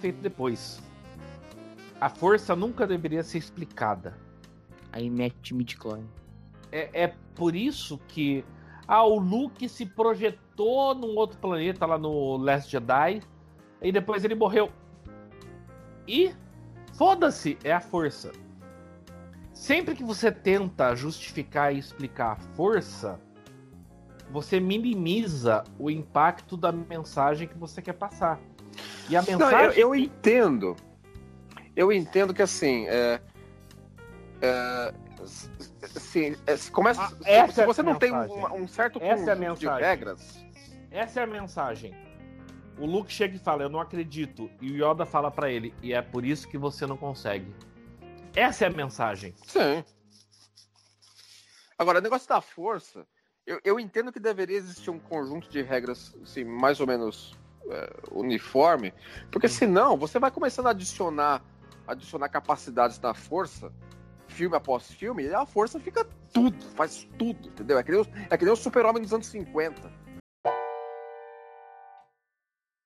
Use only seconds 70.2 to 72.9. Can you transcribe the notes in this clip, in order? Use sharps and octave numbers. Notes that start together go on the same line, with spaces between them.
A#4 D5 F#5 G5 A5 B5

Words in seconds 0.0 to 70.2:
feito depois. A força nunca deveria ser explicada. Aí mete midichlorian. É, é por isso que ah, o Luke se projetou num outro planeta lá no Last Jedi e depois ele morreu. E foda-se, é a força. Sempre que você tenta justificar e explicar a força, você minimiza o impacto da mensagem que você quer passar. E a Não, mensagem. eu, eu entendo. Eu entendo que assim. É, é, s- assim, é, se começa, Ah, se- essa se é você não tem mensagem. uma- um certo Essa é conjunto de regras. Essa é a mensagem. O Luke chega e fala: Eu não acredito. E o Yoda fala pra ele: E é por isso que você não consegue. Essa é a mensagem. Sim. Agora, o negócio da força, eu, eu entendo que deveria existir um conjunto de regras, assim, mais ou menos é, uniforme, porque senão você vai começando a adicionar, adicionar capacidades na força, filme após filme, e a força fica tudo, faz tudo, entendeu? É que nem, o- é que nem o super-homem dos anos 50,